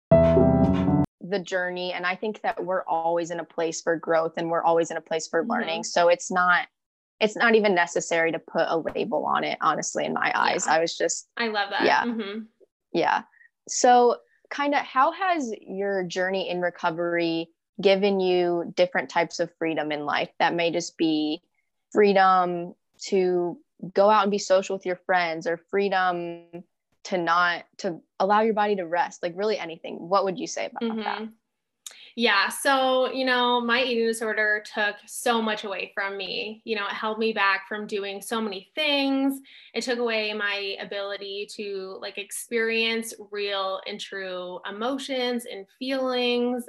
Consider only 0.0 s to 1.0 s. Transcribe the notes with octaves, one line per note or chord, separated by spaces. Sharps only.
E2 E5
C3 G3
F#2
D3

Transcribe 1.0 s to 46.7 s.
the journey and I think that we're always in a place for growth and we're always in a place for learning. Mm-hmm. So it's not it's not even necessary to put a label on it honestly in my eyes. Yeah. I was just I love that. Yeah. Mm-hmm. Yeah. So kind of how has your journey in recovery given you different types of freedom in life that may just be freedom to go out and be social with your friends or freedom to not to allow your body to rest like really anything what would you say about mm-hmm. that yeah. So, you know, my eating disorder took so much away from me. You know, it held me back from doing so many things. It took away my ability to like experience real and true emotions and feelings.